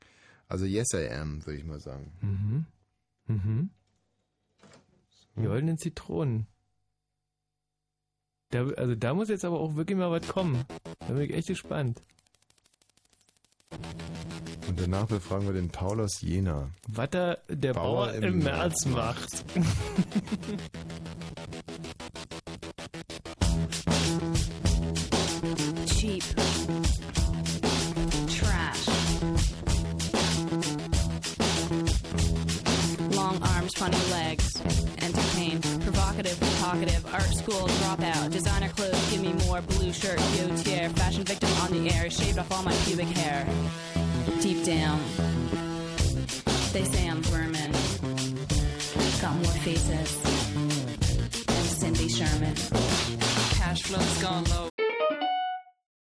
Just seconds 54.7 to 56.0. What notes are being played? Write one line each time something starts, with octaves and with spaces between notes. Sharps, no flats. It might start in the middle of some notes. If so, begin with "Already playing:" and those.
A4
A#4
D#5
D4
F#5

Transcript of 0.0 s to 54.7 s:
Also Yes I Am, würde ich mal sagen. Mhm. Mhm. Die goldenen Zitronen. Da, also da muss jetzt aber auch wirklich mal was kommen. Da bin ich echt gespannt. Und danach befragen wir den Paul aus Jena. Was da der Bauer, Bauer im im März März macht. cheap, funny legs, entertained, provocative, talkative, art school dropout, designer clothes, give me more, blue shirt, yo-tier, fashion victim on the air, shaved off all my pubic hair. Deep down, they say I'm vermin. Got more faces than Cindy Sherman. Cash flow's gone low.